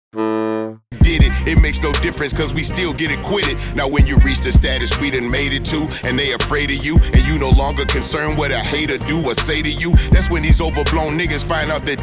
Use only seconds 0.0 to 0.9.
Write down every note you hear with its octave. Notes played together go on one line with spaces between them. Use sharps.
A2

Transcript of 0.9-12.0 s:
did it, it makes no difference, cause we still get acquitted. Now, when you reach the status we done made it to, and they afraid of you, and you no longer concerned what a hater do or say to you, that's when these overblown niggas find out that